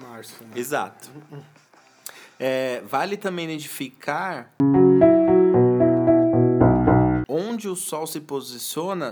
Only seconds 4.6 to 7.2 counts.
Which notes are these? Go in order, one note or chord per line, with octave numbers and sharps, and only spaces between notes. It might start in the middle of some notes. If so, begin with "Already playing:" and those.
Already playing: C#3
F#3
E4
F#3
B2
E4
E4
B2
B1
B1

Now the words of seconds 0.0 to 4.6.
março. Né? Exato. É, vale também identificar